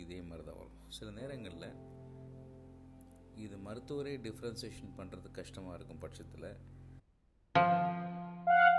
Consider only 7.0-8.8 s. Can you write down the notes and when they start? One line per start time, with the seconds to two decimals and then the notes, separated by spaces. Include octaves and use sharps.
7.55 F3
8.47 F5 F#5